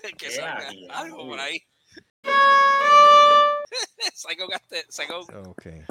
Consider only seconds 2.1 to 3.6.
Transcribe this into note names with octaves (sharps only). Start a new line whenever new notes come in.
C#5
D5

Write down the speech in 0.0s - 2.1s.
que salga algo por ahí.